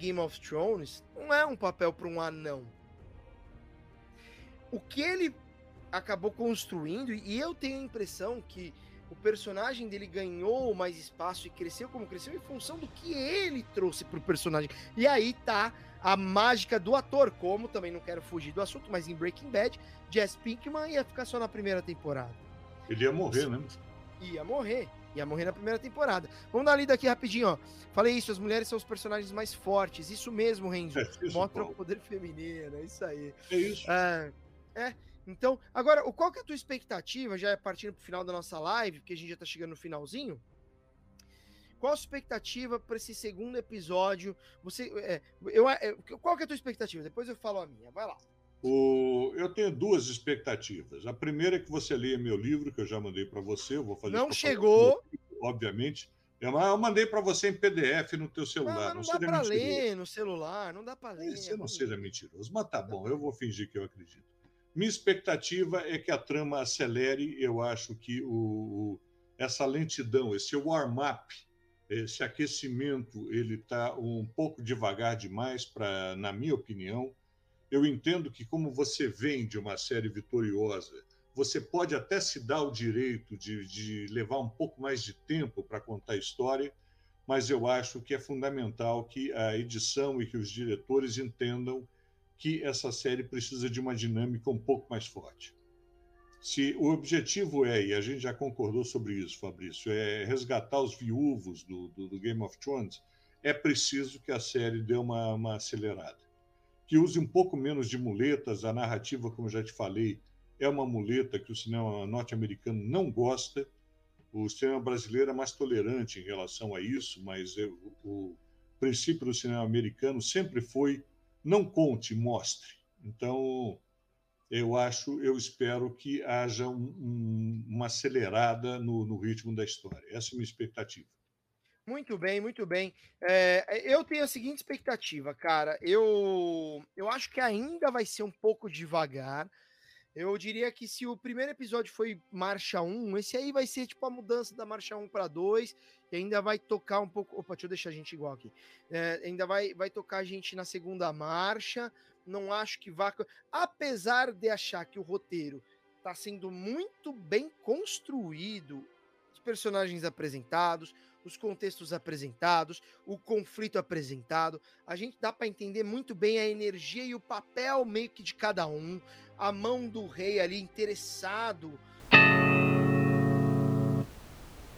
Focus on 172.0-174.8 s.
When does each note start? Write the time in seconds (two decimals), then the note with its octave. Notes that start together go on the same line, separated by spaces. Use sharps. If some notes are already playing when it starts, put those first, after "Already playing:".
172.13 A2 C#3 F#3 D#5 A5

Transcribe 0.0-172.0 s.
Game of Thrones não é um papel para um anão. O que ele acabou construindo, e eu tenho a impressão que o personagem dele ganhou mais espaço e cresceu como cresceu em função do que ele trouxe pro personagem. E aí tá a mágica do ator, como também não quero fugir do assunto, mas em Breaking Bad, Jess Pinkman ia ficar só na primeira temporada. Ele ia morrer, né? Ia morrer. Ia morrer na primeira temporada. Vamos dar uma lida aqui rapidinho, ó. Falei isso, as mulheres são os personagens mais fortes. Isso mesmo, Renzo. É, Mostra o poder feminino, é isso aí. É isso. É, é. Então, agora, qual que é a tua expectativa, já partindo para o final da nossa live, porque a gente já está chegando no finalzinho? Qual a expectativa para esse segundo episódio? Você, é, eu, é, qual que é a tua expectativa? Depois eu falo a minha. Vai lá. O, eu tenho duas expectativas. A primeira é que você leia meu livro, que eu já mandei para você. Eu vou fazer Não chegou. obviamente. Eu, eu mandei para você em PDF no teu celular. Não, não, não dá para ler no celular, não dá para ler. Você não seja mentiroso. Mas tá bom, eu vou fingir que eu acredito. Minha expectativa é que a trama acelere. Eu acho que o, essa lentidão, esse warm-up, esse aquecimento, ele está um pouco devagar demais, para, na minha opinião. Eu entendo que, como você vem de uma série vitoriosa, você pode até se dar o direito de, de levar um pouco mais de tempo para contar a história, mas eu acho que é fundamental que a edição e que os diretores entendam que essa série precisa de uma dinâmica um pouco mais forte. Se o objetivo é, e a gente já concordou sobre isso, Fabrício, é resgatar os viúvos do, do, do Game of Thrones, é preciso que a série dê uma, uma acelerada. Que use um pouco menos de muletas, a narrativa, como já te falei, é uma muleta que o cinema norte-americano não gosta. O cinema brasileiro é mais tolerante em relação a isso, mas eu, o princípio do cinema americano sempre foi não conte, mostre. Então, eu acho, eu espero que haja um, um, uma acelerada no, no, ritmo da história. Essa é a minha expectativa. Muito bem, muito bem. É, eu tenho a seguinte expectativa, cara. Eu, eu acho que ainda vai ser um pouco devagar. Eu diria que se o primeiro episódio foi marcha 1, esse aí vai ser tipo a mudança da marcha 1 para 2 e ainda vai tocar um pouco. Opa, deixa eu deixar a gente igual aqui. É, ainda vai, vai tocar a gente na segunda marcha. Não acho que vá. Apesar de achar que o roteiro está sendo muito bem construído, os personagens apresentados, os contextos apresentados, o conflito apresentado. A gente dá para entender muito bem a energia e o papel meio que de cada um, a mão do rei ali interessado